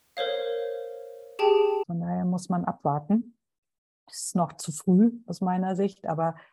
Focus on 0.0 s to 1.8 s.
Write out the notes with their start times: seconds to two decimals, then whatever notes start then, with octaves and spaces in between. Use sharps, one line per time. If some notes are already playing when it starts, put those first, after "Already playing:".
0.17 A#4 C5 C#5 F5
1.39 G4 G#4 G5 A5